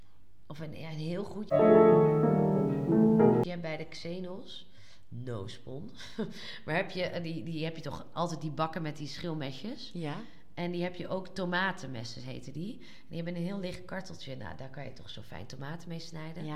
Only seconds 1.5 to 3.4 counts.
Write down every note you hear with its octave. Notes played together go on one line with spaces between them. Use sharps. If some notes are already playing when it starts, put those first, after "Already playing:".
Already playing: D3 C#5 D#5 E5
F3 A3 A4
G#4
A4
D#3
G3 A#3
C#3
E3 A3
B2 G#4 A#4